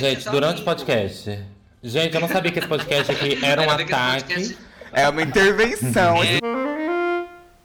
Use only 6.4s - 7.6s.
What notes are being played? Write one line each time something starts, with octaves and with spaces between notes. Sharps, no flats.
A#3
C4
D4
D#4
F4